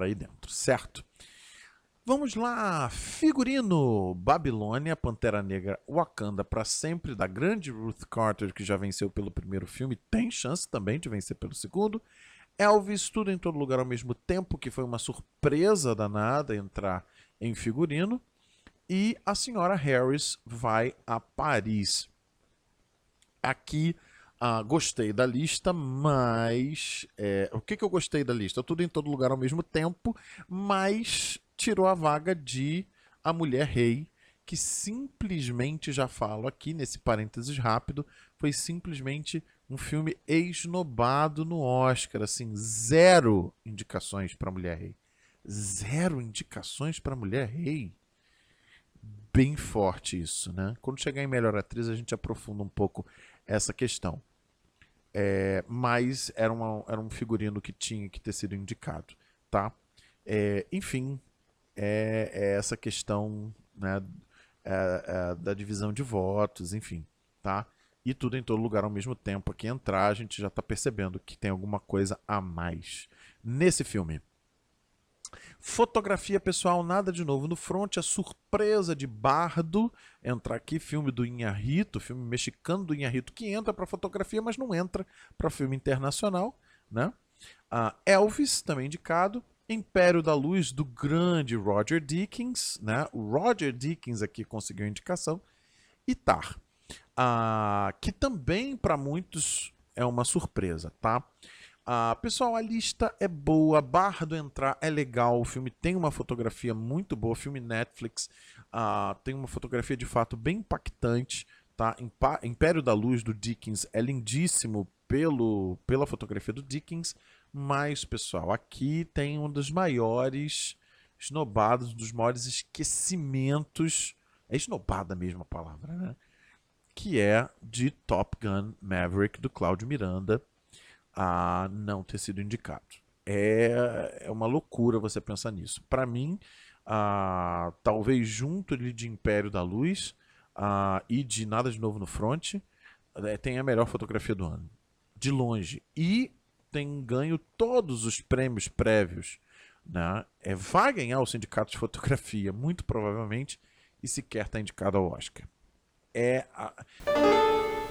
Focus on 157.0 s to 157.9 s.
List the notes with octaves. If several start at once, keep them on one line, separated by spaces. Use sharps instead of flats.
D5
D4
G#4
A4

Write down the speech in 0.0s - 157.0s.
aí dentro, certo? Vamos lá, figurino Babilônia, Pantera Negra, Wakanda para sempre da grande Ruth Carter que já venceu pelo primeiro filme, tem chance também de vencer pelo segundo. Elvis, tudo em todo lugar ao mesmo tempo, que foi uma surpresa danada entrar em figurino. E a senhora Harris vai a Paris. Aqui uh, gostei da lista, mas. É, o que, que eu gostei da lista? Tudo em todo lugar ao mesmo tempo, mas tirou a vaga de A Mulher Rei, que simplesmente, já falo aqui nesse parênteses rápido, foi simplesmente um filme esnobado no Oscar, assim, zero indicações para Mulher Rei. Zero indicações para Mulher Rei. Bem forte isso, né? Quando chegar em Melhor Atriz, a gente aprofunda um pouco essa questão. É, mas era, uma, era um figurino que tinha que ter sido indicado, tá? É, enfim, é, é, essa questão né, é, é, da divisão de votos, enfim, tá? e tudo em todo lugar ao mesmo tempo. Aqui entrar, a gente já está percebendo que tem alguma coisa a mais nesse filme. Fotografia pessoal, nada de novo no front, a surpresa de Bardo entrar aqui, filme do Inharrito, filme mexicano do Inharrito, que entra para fotografia, mas não entra para filme internacional, né? Uh, Elvis, também indicado, Império da Luz do grande Roger Dickens, né? O Roger Dickens aqui conseguiu indicação e Tar, ah, que também para muitos é uma surpresa, tá? Ah, pessoal, a lista é boa, barra do entrar é legal, o filme tem uma fotografia muito boa, filme Netflix, ah, tem uma fotografia de fato bem impactante, tá? Império da Luz do Dickens é lindíssimo pelo, pela fotografia do Dickens, mas, pessoal, aqui tem um dos maiores esnobados, um dos maiores esquecimentos, é esnobada mesmo a palavra, né? Que é de Top Gun Maverick do Cláudio Miranda a não ter sido indicado. É, é uma loucura você pensar nisso. Para mim, a, talvez junto de Império da Luz a, e de Nada de Novo no Front, é, tem a melhor fotografia do ano. De longe. E tem ganho todos os prêmios prévios. Né? É, vai ganhar o Sindicato de Fotografia, muito provavelmente, e sequer está indicado ao Oscar. É a...